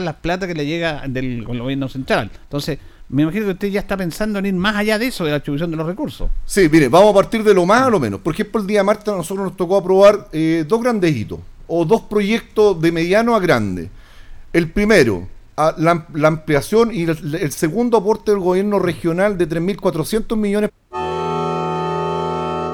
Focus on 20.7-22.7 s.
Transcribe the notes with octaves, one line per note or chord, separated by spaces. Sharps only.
E2 F#4 A4 D#5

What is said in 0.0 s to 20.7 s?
las plata que le llega del gobierno central. Entonces, me imagino que usted ya está pensando en ir más allá de eso, de la distribución de los recursos. Sí, mire, vamos a partir de lo más a lo menos. Por ejemplo, el día de a nosotros nos tocó aprobar eh, dos grandes hitos, o dos proyectos de mediano a grande. El primero, a la, la ampliación y el, el segundo aporte del gobierno regional de 3.400 millones